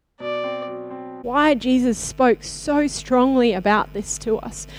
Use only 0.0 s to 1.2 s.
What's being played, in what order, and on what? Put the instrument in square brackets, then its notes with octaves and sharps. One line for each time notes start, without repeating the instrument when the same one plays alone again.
[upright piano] B2 [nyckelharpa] D5
[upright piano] C4
F#3
C4